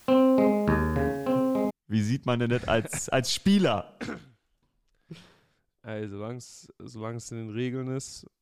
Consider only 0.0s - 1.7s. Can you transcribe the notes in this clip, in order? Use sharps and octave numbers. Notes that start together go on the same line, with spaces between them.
C4
G#3
D#2
C#3
C4
G#3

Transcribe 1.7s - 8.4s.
Wie sieht man denn das als, als Spieler? Ey, solange es in den Regeln ist,